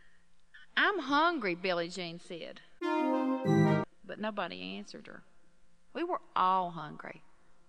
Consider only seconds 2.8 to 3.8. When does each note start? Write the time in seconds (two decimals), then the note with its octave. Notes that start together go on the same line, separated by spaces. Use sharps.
2.81 D#4 F4
2.99 C4
3.12 C5
3.45 A1 D#2 G#2 E4 G4 B6
3.64 D#3 D#4 A#4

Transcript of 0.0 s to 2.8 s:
I'm hungry, Billie Jean said,